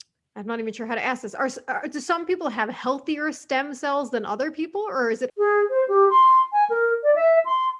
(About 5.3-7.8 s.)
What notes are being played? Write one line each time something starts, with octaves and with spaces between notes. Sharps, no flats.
G#4
C5
G4
C6
G#5
A#4
D5
E5
C6